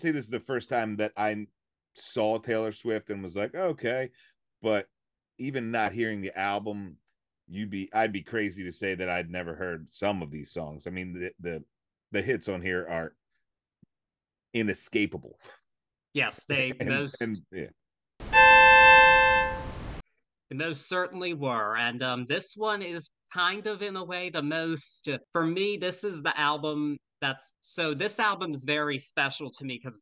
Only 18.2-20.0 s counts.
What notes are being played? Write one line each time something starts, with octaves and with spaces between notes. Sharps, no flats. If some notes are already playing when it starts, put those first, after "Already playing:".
C5 A5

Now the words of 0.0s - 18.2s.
say this is the first time that I saw Taylor Swift and was like, okay, but even not hearing the album, you'd be I'd be crazy to say that I'd never heard some of these songs. I mean the the, the hits on here are inescapable. Yes, they and, most and, yeah.